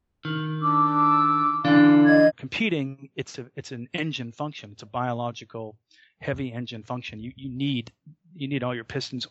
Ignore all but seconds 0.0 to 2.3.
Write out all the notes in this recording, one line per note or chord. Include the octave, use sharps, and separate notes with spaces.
D#3
D4 D6 E6
D3 E3 D4 F5
D#5 G#6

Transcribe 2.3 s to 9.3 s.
competing, it's a it's an engine function. It's a biological heavy engine function. You you need you need all your pistons